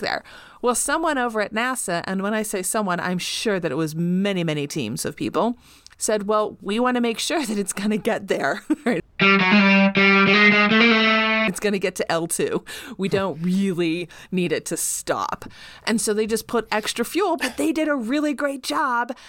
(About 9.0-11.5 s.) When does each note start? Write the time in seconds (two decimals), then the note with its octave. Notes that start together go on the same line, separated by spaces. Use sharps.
9.22 G3
9.41 F#3
9.52 G#3
9.59 G3
9.97 G3
10.27 G3
10.34 G#3
10.52 G#3
10.71 A3
10.80 A#3
10.91 A3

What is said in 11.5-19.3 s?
It's going to get to L2. We don't really need it to stop. And so they just put extra fuel, but they did a really great job.